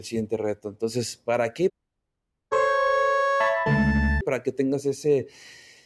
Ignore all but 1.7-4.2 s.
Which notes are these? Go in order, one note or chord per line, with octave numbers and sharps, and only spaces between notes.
A4 C5 C#5
E5 A5 B5
C#2 D3 A3 A5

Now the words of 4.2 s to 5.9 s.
Para que tengas ese